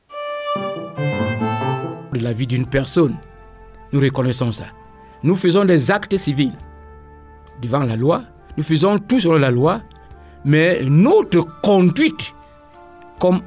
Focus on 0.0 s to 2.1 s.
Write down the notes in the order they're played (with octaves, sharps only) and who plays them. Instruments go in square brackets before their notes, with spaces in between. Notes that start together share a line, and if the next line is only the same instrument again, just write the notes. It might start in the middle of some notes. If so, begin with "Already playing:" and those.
[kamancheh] D5
[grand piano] G3
E3
[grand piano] D3 [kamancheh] C5
[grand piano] G2
A2
[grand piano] A2 [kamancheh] A4
[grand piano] C3
E3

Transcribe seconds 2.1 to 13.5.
de la vie d'une personne. Nous reconnaissons ça. Nous faisons des actes civils devant la loi. Nous faisons tout selon la loi. Mais notre conduite comme